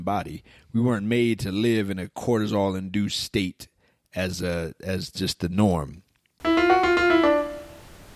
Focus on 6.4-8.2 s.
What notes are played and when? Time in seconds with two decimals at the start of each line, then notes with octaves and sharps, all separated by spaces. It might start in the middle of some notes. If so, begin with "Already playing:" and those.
6.45 E4
6.57 F4
6.70 F#4
6.83 F4
6.97 F4
7.10 E4
7.23 D4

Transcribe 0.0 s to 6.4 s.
body. We weren't made to live in a cortisol induced state as a as just the norm.